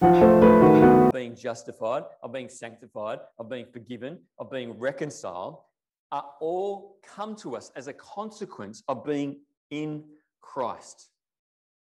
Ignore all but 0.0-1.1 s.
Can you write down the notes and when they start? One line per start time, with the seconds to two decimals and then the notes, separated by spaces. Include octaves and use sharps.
0.01 F3 F#5
0.21 A3 C5
0.42 A3 B4
0.62 D#3 F#4
0.82 B3 F#4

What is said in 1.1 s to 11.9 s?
being justified, of being sanctified, of being forgiven, of being reconciled, are all come to us as a consequence of being in Christ.